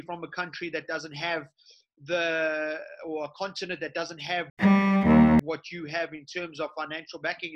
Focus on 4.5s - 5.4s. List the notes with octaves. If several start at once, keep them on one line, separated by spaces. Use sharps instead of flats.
G3
D#2